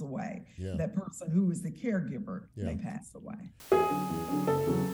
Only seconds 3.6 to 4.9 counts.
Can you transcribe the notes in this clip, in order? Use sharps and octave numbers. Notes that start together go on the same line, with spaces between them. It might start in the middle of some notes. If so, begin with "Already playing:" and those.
E2 G#4
D3 F#3 C#4
E2
D3 F#3 C#4
F#1 A4
E2 C#3 F#3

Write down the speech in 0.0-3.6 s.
away. Yeah. That person who is the caregiver yeah. may pass away.